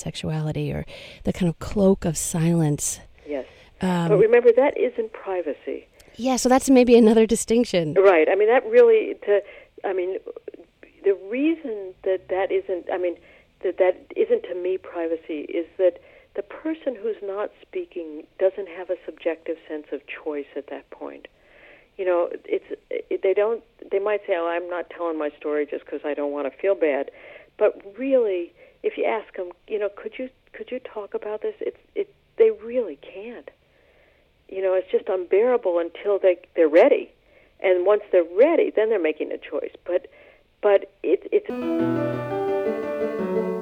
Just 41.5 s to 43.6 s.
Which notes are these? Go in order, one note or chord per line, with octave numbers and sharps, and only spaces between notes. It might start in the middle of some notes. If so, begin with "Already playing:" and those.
Already playing: B3
E4
B2
D4
D4
G4
D4
A3
D4
A3
F#3
A3